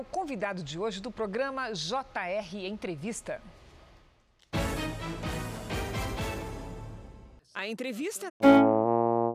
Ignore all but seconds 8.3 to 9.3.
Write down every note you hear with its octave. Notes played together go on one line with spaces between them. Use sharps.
A2 C#4
A#2